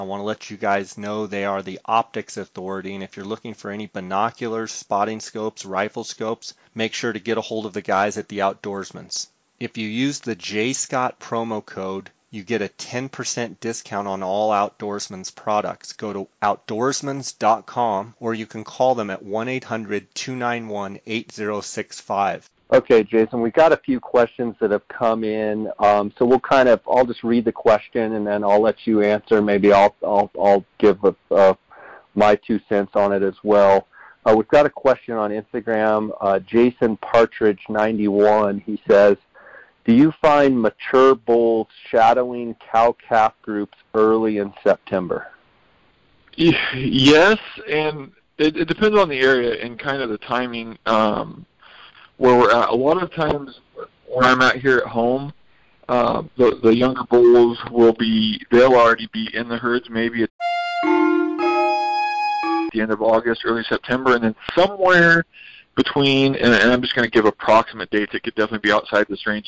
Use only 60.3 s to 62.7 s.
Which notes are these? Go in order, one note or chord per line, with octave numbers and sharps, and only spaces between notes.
F5
D#4 F4 A5
F4 D#5 G#5
E4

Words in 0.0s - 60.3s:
I want to let you guys know they are the optics authority. And if you're looking for any binoculars, spotting scopes, rifle scopes, make sure to get a hold of the guys at the Outdoorsmans. If you use the Jay Scott promo code, you get a 10% discount on all Outdoorsmans products. Go to outdoorsmans.com or you can call them at 1 800 291 8065. Okay, Jason, we've got a few questions that have come in. Um, so we'll kind of, I'll just read the question and then I'll let you answer. Maybe I'll, I'll, I'll give a, uh, my two cents on it as well. Uh, we've got a question on Instagram. Uh, Jason Partridge 91. He says, "Do you find mature bulls shadowing cow calf groups early in September?" Yes, and it, it depends on the area and kind of the timing. Um, where we're at. A lot of times where I'm at here at home, uh, the the younger bulls will be they'll already be in the herds maybe at